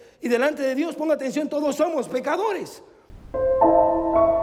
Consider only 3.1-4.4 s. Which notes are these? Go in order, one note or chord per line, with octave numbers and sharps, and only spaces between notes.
C5
E4 C5 D#5 A5
E5 C#6